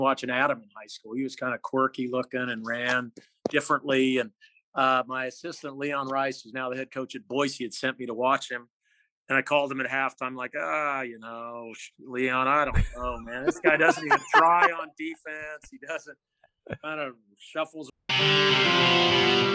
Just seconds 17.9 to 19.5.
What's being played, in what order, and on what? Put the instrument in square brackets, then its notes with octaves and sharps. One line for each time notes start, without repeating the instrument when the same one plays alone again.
[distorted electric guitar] C3
[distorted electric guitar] D3 [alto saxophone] G3
[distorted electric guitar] C3 [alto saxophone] G3
[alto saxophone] F3
[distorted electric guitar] B2
[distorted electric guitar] B2 [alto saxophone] G3